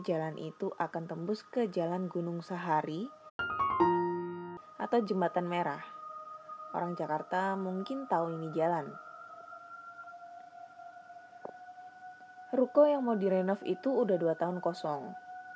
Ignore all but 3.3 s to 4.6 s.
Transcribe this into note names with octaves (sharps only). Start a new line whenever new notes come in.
F6
D#6
C#6
C6
F3 A#5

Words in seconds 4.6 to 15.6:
atau Jembatan Merah. Orang Jakarta mungkin tahu ini jalan. Ruko yang mau direnov itu udah dua tahun kosong.